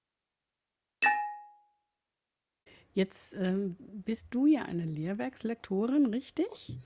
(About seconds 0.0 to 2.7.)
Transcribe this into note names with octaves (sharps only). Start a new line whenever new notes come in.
G#5 A6 A#6 E7